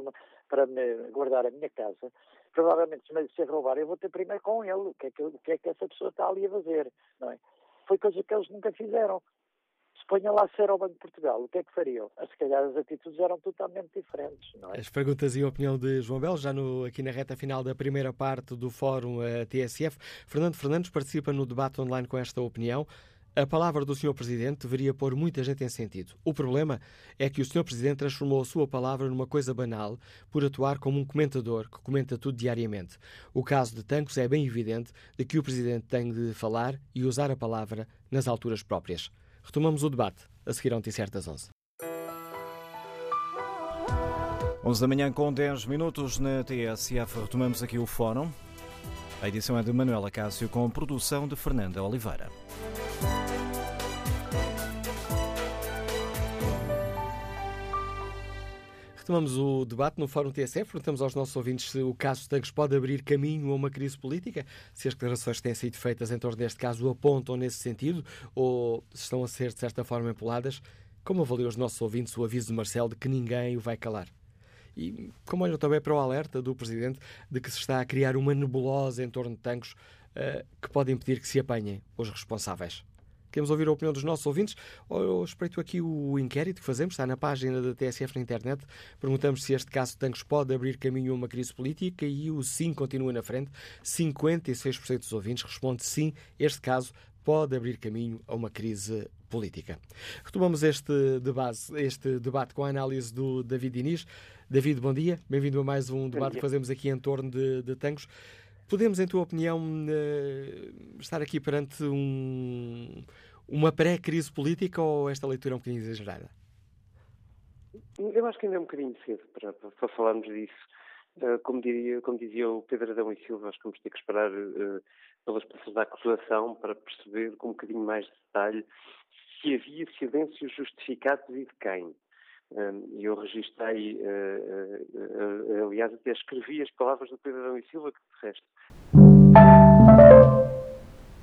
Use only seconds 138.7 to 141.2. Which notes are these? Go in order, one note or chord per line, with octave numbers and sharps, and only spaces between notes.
D2 D3 G3
D2 D3 G3 E5 A5
D2 C3 A3
E5
D5
C5